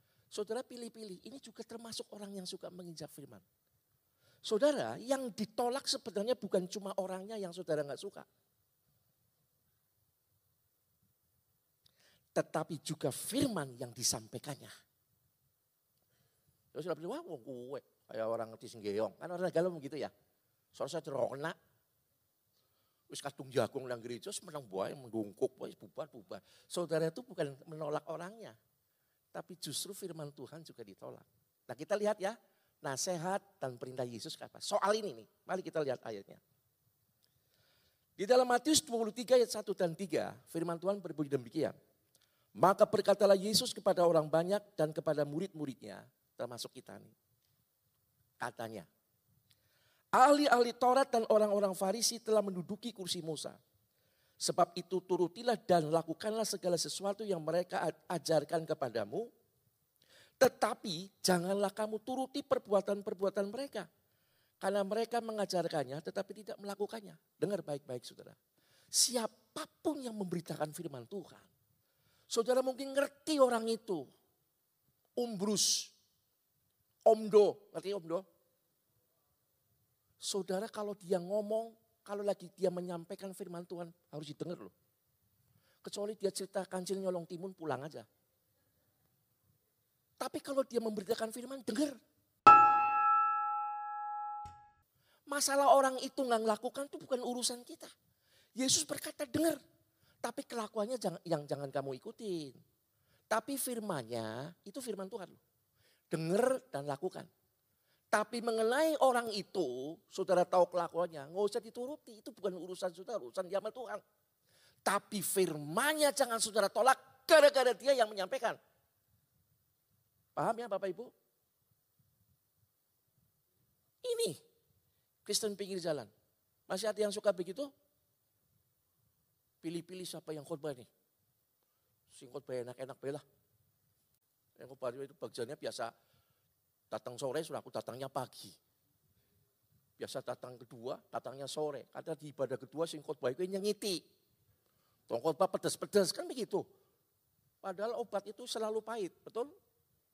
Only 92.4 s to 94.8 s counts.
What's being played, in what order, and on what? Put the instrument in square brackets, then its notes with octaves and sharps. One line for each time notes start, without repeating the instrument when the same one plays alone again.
[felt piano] G#5 E6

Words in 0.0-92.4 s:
Saudara pilih-pilih. Ini juga termasuk orang yang suka menginjak firman. Saudara, yang ditolak sebenarnya bukan cuma orangnya yang saudara nggak suka. Tetapi juga firman yang disampaikannya. Terus sudah bilang, wah gue kayak orang ngerti senggeyong. Kan orang galau begitu ya. Soalnya saya terokna, Wis kadung jagung nang gereja menang buah mendungkuk buah bubar bubar. Saudara itu bukan menolak orangnya, tapi justru firman Tuhan juga ditolak. Nah kita lihat ya, nasihat dan perintah Yesus apa? Soal ini nih, mari kita lihat ayatnya. Di dalam Matius 23 ayat 1 dan 3, firman Tuhan berbunyi demikian. Maka berkatalah Yesus kepada orang banyak dan kepada murid-muridnya, termasuk kita nih. Katanya, Ahli-ahli Taurat dan orang-orang Farisi telah menduduki kursi Musa. Sebab itu turutilah dan lakukanlah segala sesuatu yang mereka ajarkan kepadamu. Tetapi janganlah kamu turuti perbuatan-perbuatan mereka. Karena mereka mengajarkannya tetapi tidak melakukannya. Dengar baik-baik saudara. Siapa pun yang memberitakan firman Tuhan. Saudara mungkin ngerti orang itu. Umbrus. Omdo. Ngerti omdo? Saudara kalau dia ngomong, kalau lagi dia menyampaikan firman Tuhan harus didengar loh. Kecuali dia cerita kancil nyolong timun pulang aja. Tapi kalau dia memberitakan firman, dengar.